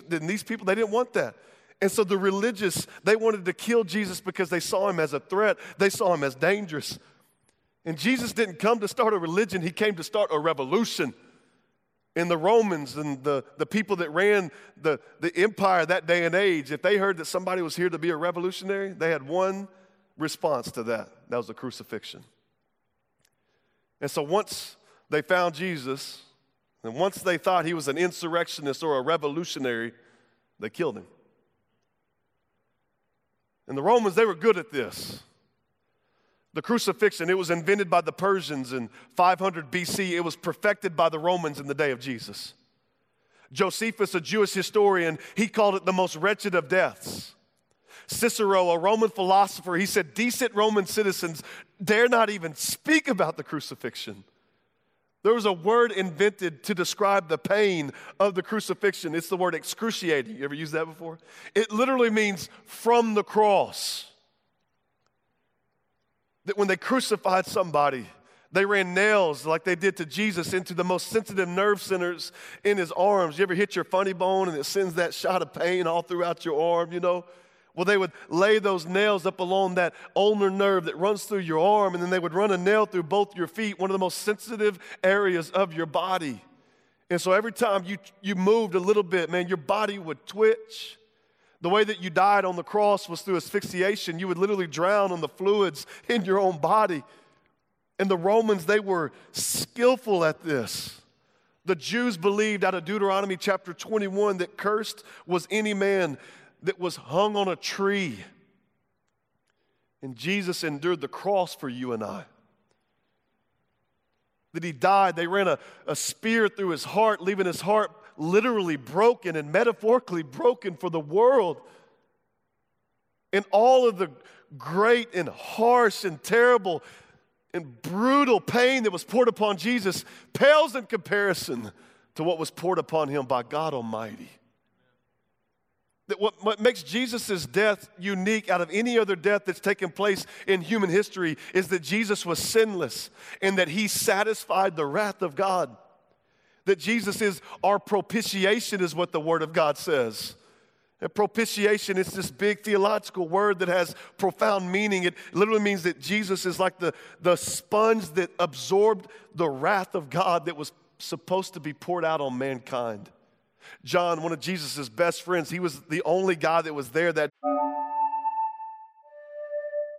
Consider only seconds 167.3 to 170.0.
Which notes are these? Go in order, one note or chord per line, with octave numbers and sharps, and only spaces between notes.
C#4 D5 F#5 D#6
A5
D5